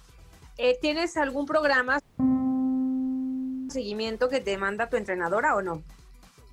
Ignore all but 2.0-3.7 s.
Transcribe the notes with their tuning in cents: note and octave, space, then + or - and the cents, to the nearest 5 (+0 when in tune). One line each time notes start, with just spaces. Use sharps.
C4 -10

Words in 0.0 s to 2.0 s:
Eh, ¿Tienes algún programa,